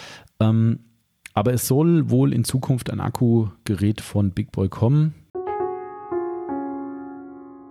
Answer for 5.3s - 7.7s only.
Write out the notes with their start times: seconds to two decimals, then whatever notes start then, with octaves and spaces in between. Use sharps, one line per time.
5.35 F#4
5.47 G#4
5.60 F#4
6.12 F4
6.49 C#4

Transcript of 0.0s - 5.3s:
Ähm, aber es soll wohl in Zukunft ein Akkugerät von Big Boy kommen